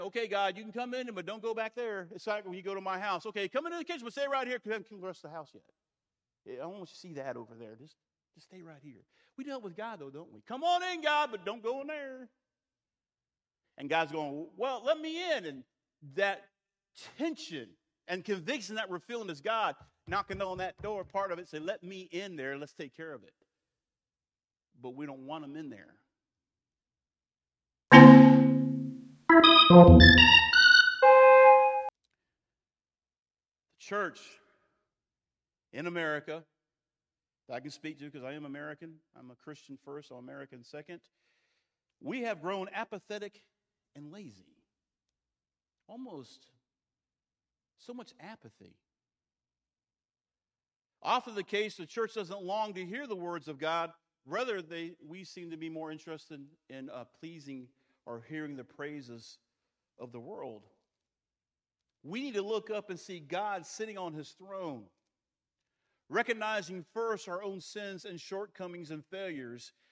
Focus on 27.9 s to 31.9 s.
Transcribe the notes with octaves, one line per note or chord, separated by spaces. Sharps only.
D3 A#3 C4 E4 C5 G#5
E4
D#6
F3
E2
A6
A#5
F#6
C5 G#5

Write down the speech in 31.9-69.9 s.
Church in America, I can speak to because I am American, I'm a Christian first, I'm American second. We have grown apathetic and lazy. Almost so much apathy. Often the case, the church doesn't long to hear the words of God. Rather, they, we seem to be more interested in uh, pleasing or hearing the praises of the world. We need to look up and see God sitting on his throne, recognizing first our own sins and shortcomings and failures